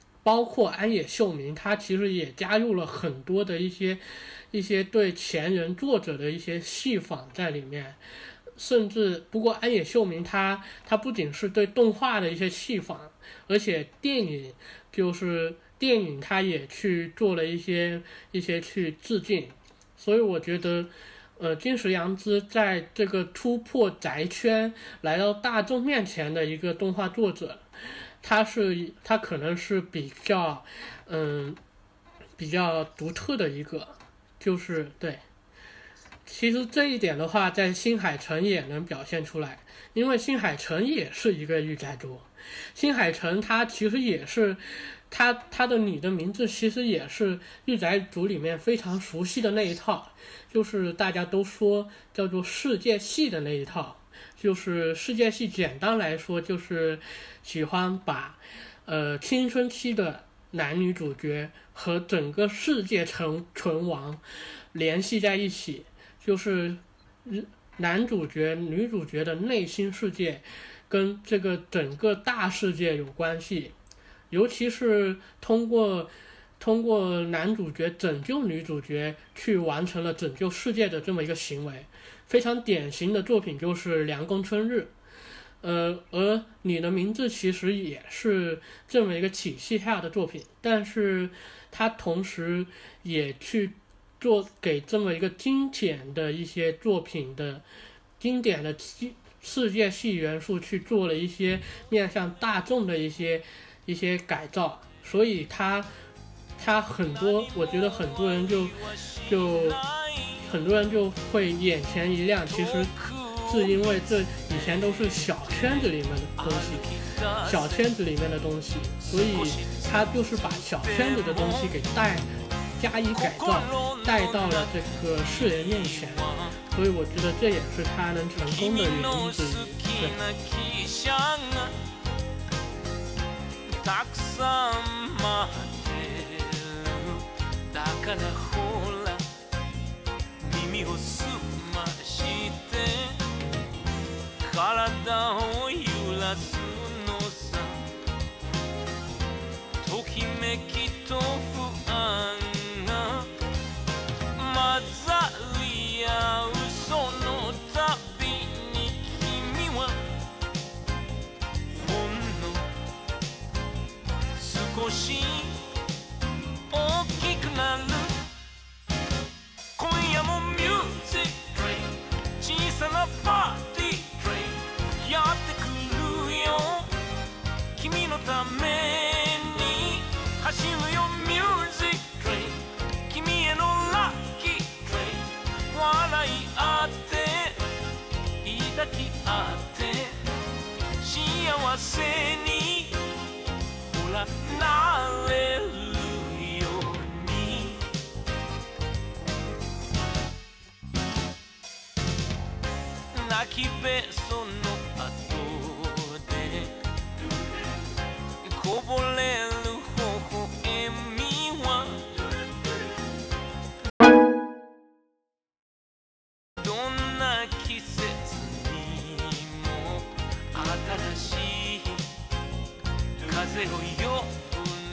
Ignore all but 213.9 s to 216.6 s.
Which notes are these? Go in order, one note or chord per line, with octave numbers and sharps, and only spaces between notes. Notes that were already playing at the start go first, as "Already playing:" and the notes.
A#3 B3 D#4 B4 G#5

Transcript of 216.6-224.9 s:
新しい風を呼ぶ